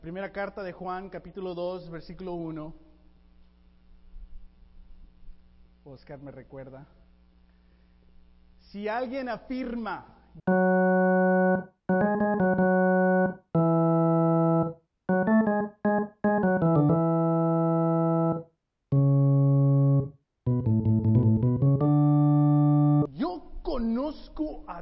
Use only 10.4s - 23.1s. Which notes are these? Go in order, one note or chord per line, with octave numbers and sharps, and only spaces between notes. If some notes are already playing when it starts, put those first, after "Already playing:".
F#3
F#3
G#3
G#3
F#3
F#3
E3
F#3
A3
G#3
G#3
G#3
F#3
E3
D3
E3
C#3
B2
A2
A2
A2
B2
A2
B2
C#3
D3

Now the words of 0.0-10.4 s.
primera carta de Juan, capítulo 2, versículo 1. Oscar me recuerda. Si alguien afirma,